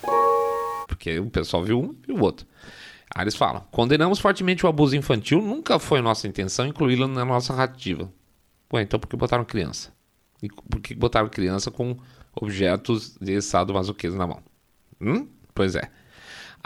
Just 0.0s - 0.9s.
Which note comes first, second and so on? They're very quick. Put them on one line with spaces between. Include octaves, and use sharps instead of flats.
G#5 C#5 A#4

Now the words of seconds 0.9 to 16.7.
Porque o pessoal viu um e o outro. Aí eles falam: condenamos fortemente o abuso infantil, nunca foi nossa intenção incluí-lo na nossa narrativa. Ué, então por que botaram criança? E por que botaram criança com objetos de estado masoquismo na mão? Hum? Pois é.